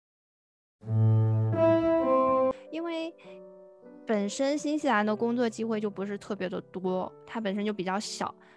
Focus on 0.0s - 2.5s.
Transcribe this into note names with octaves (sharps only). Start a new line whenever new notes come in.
A2
E4
C4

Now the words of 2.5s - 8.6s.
因为本身新西兰的工作机会就不是特别的多，它本身就比较小。